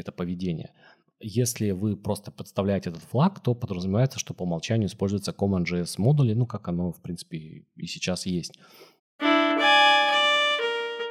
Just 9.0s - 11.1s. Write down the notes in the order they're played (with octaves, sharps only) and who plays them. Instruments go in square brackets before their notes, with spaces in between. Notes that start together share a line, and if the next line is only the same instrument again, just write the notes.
[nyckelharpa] D4 E4
D5 G#5
D5
A#4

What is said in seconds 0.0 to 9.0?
это поведение. Если вы просто подставляете этот флаг, то подразумевается, что по умолчанию используется CommonJS модули, ну как оно в принципе и сейчас есть.